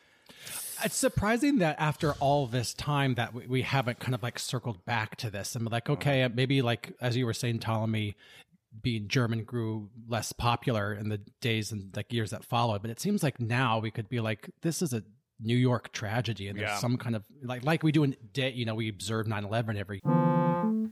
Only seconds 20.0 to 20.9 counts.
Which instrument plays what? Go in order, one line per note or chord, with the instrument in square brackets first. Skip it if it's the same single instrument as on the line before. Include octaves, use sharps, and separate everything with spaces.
[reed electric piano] D3 E3 B3 [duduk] F3
[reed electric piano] A3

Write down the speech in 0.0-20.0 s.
It's surprising that after all this time that we, we haven't kind of like circled back to this. I'm like, okay, maybe like as you were saying, Ptolemy being German grew less popular in the days and like years that followed. But it seems like now we could be like, this is a New York tragedy and there's Yeah. some kind of like like we do in day you know we observe 9-11 every